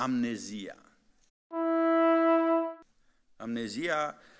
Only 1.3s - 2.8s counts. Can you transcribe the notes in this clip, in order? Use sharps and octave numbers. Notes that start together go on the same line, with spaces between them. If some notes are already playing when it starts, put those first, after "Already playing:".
E4